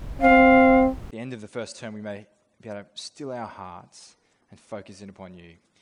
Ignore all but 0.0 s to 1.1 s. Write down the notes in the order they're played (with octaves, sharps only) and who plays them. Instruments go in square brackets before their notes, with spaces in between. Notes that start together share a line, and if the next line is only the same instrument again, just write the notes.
[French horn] C4 [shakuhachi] F5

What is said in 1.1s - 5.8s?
the end of the first term, we may be able to still our hearts and focus in upon you.